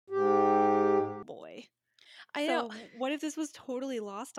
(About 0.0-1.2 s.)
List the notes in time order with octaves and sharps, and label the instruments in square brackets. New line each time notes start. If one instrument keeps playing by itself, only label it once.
[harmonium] G#2 G4